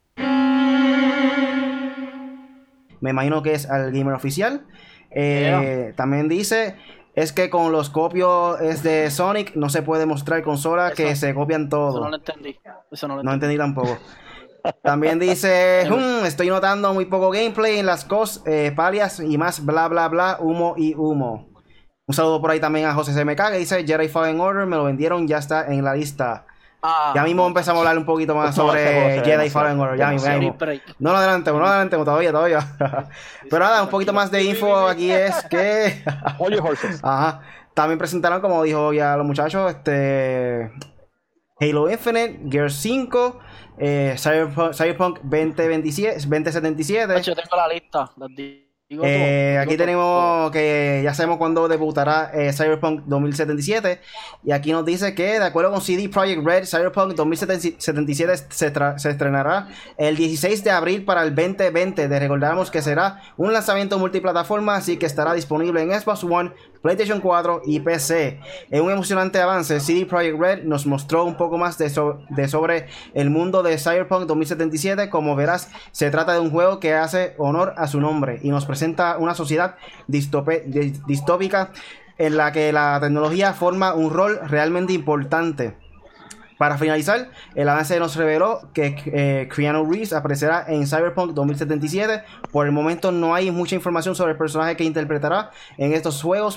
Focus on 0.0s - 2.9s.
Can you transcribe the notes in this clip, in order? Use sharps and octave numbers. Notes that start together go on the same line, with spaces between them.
C4 C#4